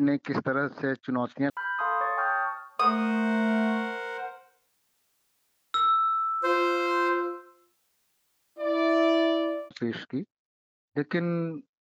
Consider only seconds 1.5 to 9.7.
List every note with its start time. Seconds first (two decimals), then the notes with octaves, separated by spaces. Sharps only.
1.57 B5 F6 G6
1.79 A4 F5 A5 C6 D#6
2.01 C#5 C#6 A6
2.17 G5 A5 C#6 D#6 F6 G6
2.79 A3 A#4 C5 F#5 D#6
5.74 E6
6.43 F4 C5
8.59 E4 D5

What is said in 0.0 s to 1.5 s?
ने किस तरह से चुनौतियाँ